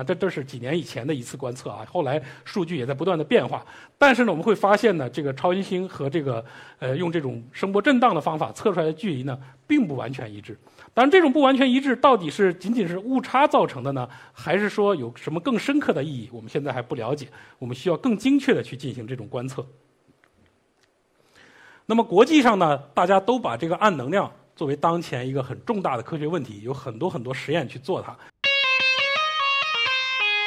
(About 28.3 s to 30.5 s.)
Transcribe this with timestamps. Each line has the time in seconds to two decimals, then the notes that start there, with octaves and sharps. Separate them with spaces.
28.46 C#5
28.64 C5
28.80 C5
28.98 C#5
29.16 D#5
29.39 C#5
29.62 D#5
29.75 A#4
29.86 C5
30.21 G#4